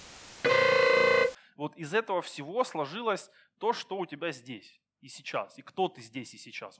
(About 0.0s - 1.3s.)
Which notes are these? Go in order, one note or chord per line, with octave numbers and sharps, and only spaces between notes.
B4 C5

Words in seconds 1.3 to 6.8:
Вот из этого всего сложилось то, что у тебя здесь и сейчас, и кто ты здесь и сейчас.